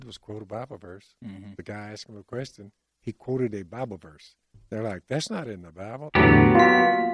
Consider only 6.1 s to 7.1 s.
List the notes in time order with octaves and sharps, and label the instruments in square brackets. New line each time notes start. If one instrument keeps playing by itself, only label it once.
[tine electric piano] E2 A2 D3 [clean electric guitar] F#3 B3 G4
[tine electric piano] A#3 B6 [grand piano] F4